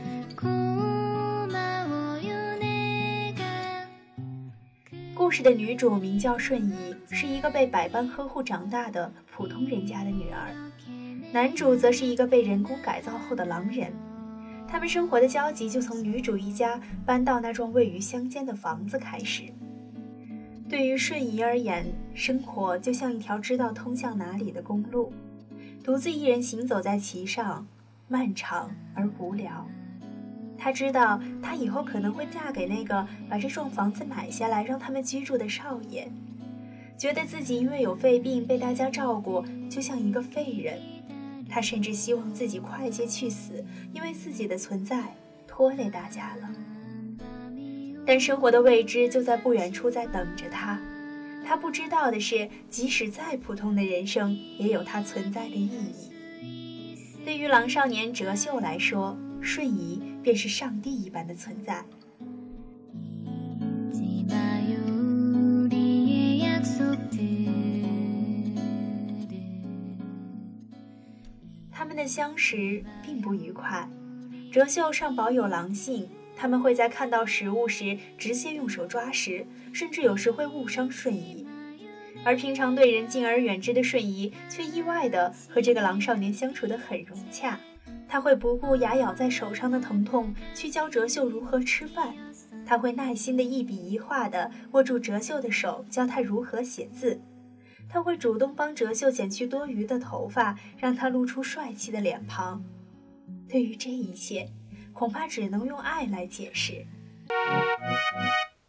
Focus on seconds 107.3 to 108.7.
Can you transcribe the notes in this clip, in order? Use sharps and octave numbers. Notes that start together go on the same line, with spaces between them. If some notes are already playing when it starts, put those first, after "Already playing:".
Already playing: F#4 A#4
C#3 F3 G#3 C#4
A#2 F3 B3 D#5 F#5
G#2 F#3 B3 D#5 F#5